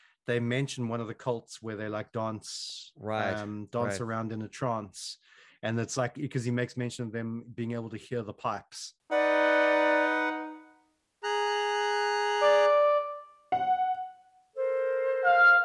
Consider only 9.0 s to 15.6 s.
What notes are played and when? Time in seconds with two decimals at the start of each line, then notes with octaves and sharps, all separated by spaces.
9.11 D#4 B4 D5 F#5
11.24 G#4 A#5 F#6
12.41 D5
13.52 F#5
14.57 A4 A#4 C5
15.24 F5